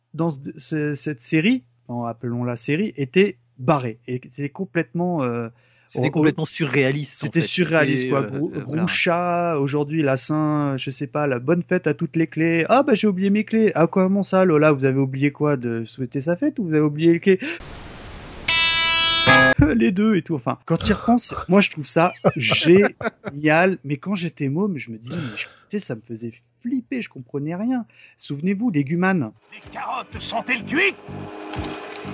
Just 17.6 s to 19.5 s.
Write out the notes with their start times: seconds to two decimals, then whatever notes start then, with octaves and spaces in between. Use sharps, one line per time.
18.49 E4
19.27 C3 G#4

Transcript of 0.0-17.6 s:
dans cette série, appelons la série, était barré. Et c'est complètement euh, c'était complètement surréaliste. C'était surréaliste, quoi. Euh, Groucha, aujourd'hui, la Saint, je sais pas, la bonne fête à toutes les clés. Ah, bah, j'ai oublié mes clés. Ah, comment ça, Lola, vous avez oublié quoi de souhaiter sa fête ou vous avez oublié les clés?